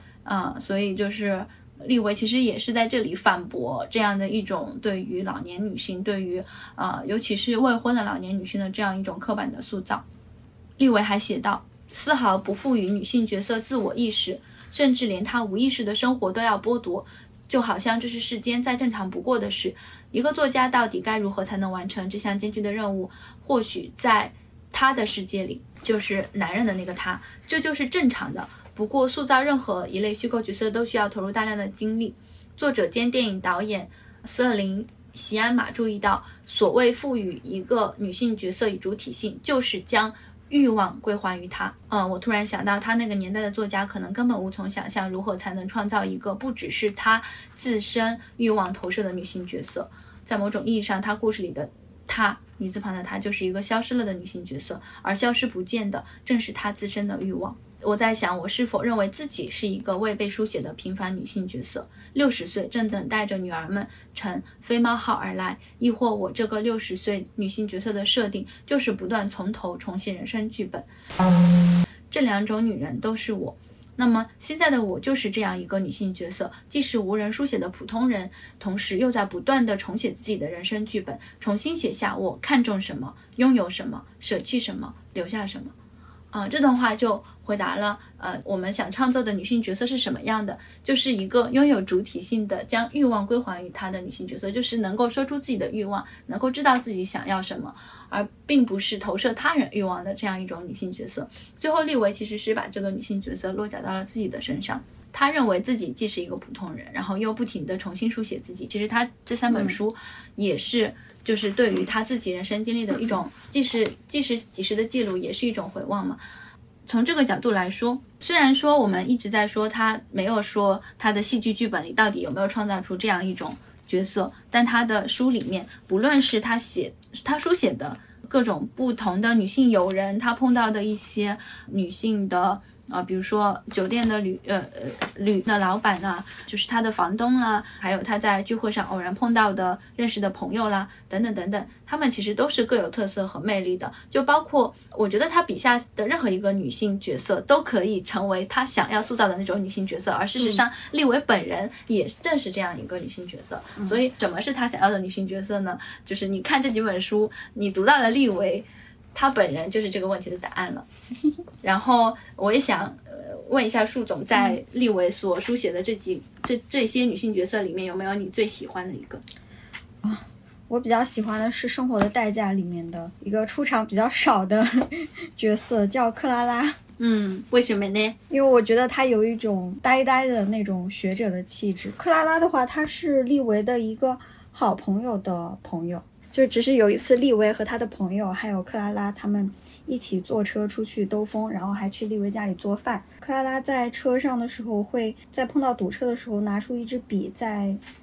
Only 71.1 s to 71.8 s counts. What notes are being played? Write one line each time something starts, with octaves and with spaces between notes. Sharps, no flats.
F#3
F3